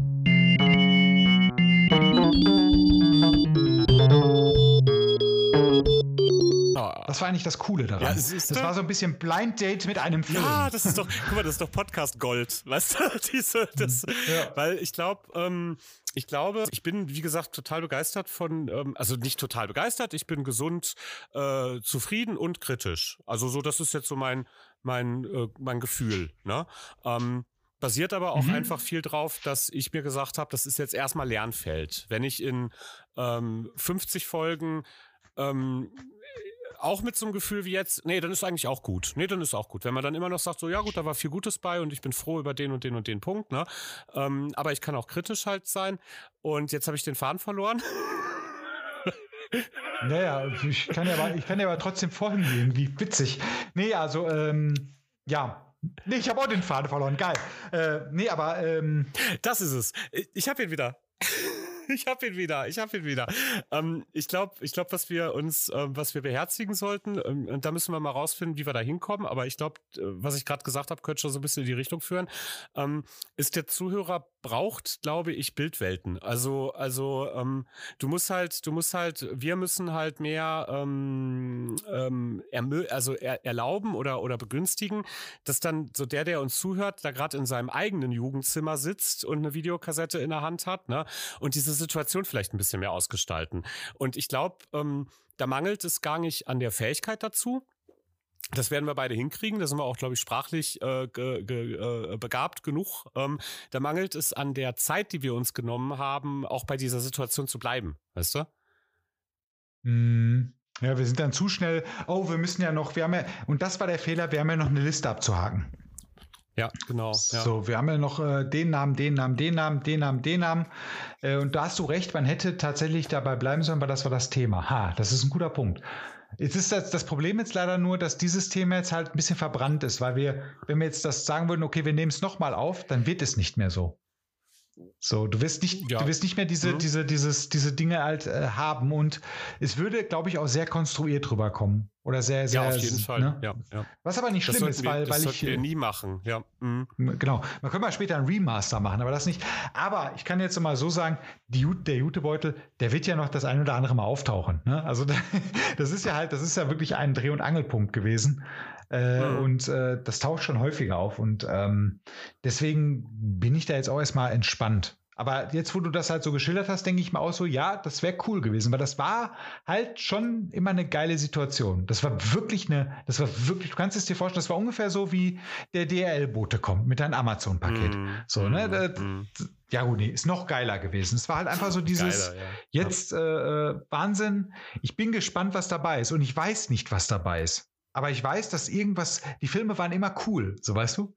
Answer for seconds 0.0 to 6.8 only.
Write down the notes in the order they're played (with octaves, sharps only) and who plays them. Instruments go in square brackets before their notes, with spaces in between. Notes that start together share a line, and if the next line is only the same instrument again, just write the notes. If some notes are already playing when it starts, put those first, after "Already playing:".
Already playing: [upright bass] C#3
[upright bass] C3 [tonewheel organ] F3
[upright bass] C#3 [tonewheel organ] F#3
[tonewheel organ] F3
F#3
[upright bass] B2
[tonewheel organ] F3
[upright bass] D#3 [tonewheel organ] F#3
[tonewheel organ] F#3
[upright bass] F3 [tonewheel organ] B3
[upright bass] E3 [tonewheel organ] D4
[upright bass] F3 [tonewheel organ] C#4
[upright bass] G3 [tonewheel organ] D4
[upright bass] F#3
F#3
F#3
E3
D#3
E3
E3
D#3
[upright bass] C#3 [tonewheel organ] E4
[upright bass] C3
B2
[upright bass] B2 [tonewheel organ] G4
[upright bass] C3 [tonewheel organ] A4
[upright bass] D3 [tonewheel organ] A4
[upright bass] C#3
C3
[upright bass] A#2 [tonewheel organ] G#4
[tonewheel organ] G#4
[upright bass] D3
C#3
[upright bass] C#3 [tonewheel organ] A4
[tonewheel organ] G4
F#4
F4
F#4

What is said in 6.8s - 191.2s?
Oh. Das war eigentlich das Coole daran. Ja, das war so ein bisschen Blind Date mit einem Film. Ja, das ist doch, guck mal, das ist doch Podcast Gold, weißt du? Diese, das, ja. Weil ich glaube, ähm, ich glaube, ich bin, wie gesagt, total begeistert von, ähm, also nicht total begeistert, ich bin gesund, äh, zufrieden und kritisch. Also so, das ist jetzt so mein, mein, äh, mein Gefühl. Ne? Ähm, Basiert aber auch mhm. einfach viel drauf, dass ich mir gesagt habe, das ist jetzt erstmal Lernfeld. Wenn ich in ähm, 50 Folgen ähm, auch mit so einem Gefühl wie jetzt, nee, dann ist eigentlich auch gut. Nee, dann ist auch gut. Wenn man dann immer noch sagt, so, ja gut, da war viel Gutes bei und ich bin froh über den und den und den Punkt, ne? Ähm, aber ich kann auch kritisch halt sein. Und jetzt habe ich den Faden verloren. Naja, ich kann ja aber, ich kann ja aber trotzdem vorhin gehen, wie witzig. Nee, also, ähm, ja, Nee, ich habe auch den Faden verloren. Geil. Äh, nee, aber ähm das ist es. Ich habe ihn wieder. ich habe ihn wieder, ich habe ihn wieder. Ähm, ich glaube, ich glaube, was wir uns, ähm, was wir beherzigen sollten, ähm, und da müssen wir mal rausfinden, wie wir da hinkommen. Aber ich glaube, äh, was ich gerade gesagt habe, könnte schon so ein bisschen in die Richtung führen. Ähm, ist der Zuhörer braucht, glaube ich, Bildwelten. Also, also ähm, du musst halt, du musst halt, wir müssen halt mehr ähm, ähm, also er erlauben oder oder begünstigen, dass dann so der, der uns zuhört, da gerade in seinem eigenen Jugendzimmer sitzt und eine Videokassette in der Hand hat, ne, und diese Situation vielleicht ein bisschen mehr ausgestalten. Und ich glaube, ähm, da mangelt es gar nicht an der Fähigkeit dazu. Das werden wir beide hinkriegen. Da sind wir auch, glaube ich, sprachlich äh, ge, ge, äh, begabt genug. Ähm, da mangelt es an der Zeit, die wir uns genommen haben, auch bei dieser Situation zu bleiben. Weißt du? Mm. Ja, wir sind dann zu schnell. Oh, wir müssen ja noch, wir haben ja, und das war der Fehler, wir haben ja noch eine Liste abzuhaken. Ja, genau. Ja. So, wir haben ja noch äh, den Namen, den Namen, den Namen, den Namen, den Namen. Äh, und da hast du recht, man hätte tatsächlich dabei bleiben sollen, weil das war das Thema. Ha, das ist ein guter Punkt. Jetzt ist das, das Problem jetzt leider nur, dass dieses Thema jetzt halt ein bisschen verbrannt ist, weil wir, wenn wir jetzt das sagen würden, okay, wir nehmen es nochmal auf, dann wird es nicht mehr so. So, du wirst nicht, ja. du wirst nicht mehr diese, mhm. diese, dieses, diese Dinge halt äh, haben und es würde, glaube ich, auch sehr konstruiert rüberkommen. Oder sehr, sehr. Ja, auf jeden Fall. Ne? Ja, ja. Was aber nicht das schlimm ist, weil, wir, das weil ich. wir nie machen, ja. Mhm. Genau. Man könnte mal später ein Remaster machen, aber das nicht. Aber ich kann jetzt mal so sagen, die, der Jutebeutel, der wird ja noch das ein oder andere Mal auftauchen. Ne? Also das ist ja halt, das ist ja wirklich ein Dreh- und Angelpunkt gewesen. Äh, mhm. Und äh, das taucht schon häufiger auf. Und ähm, deswegen bin ich da jetzt auch erstmal entspannt. Aber jetzt, wo du das halt so geschildert hast, denke ich mal auch so, ja, das wäre cool gewesen, weil das war halt schon immer eine geile Situation. Das war wirklich eine, das war wirklich, du kannst es dir vorstellen, das war ungefähr so wie der DRL-Bote kommt mit deinem Amazon-Paket. Mm, so, ne? Mm, das, mm. Ja, gut, nee, ist noch geiler gewesen. Es war halt einfach so dieses, Geiler, ja. jetzt äh, äh, Wahnsinn. Ich bin gespannt, was dabei ist und ich weiß nicht, was dabei ist. Aber ich weiß, dass irgendwas, die Filme waren immer cool, so weißt du?